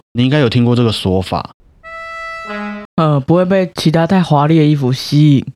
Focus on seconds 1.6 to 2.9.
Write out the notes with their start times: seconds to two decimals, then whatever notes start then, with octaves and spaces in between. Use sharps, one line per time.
1.85 E5
2.47 G#3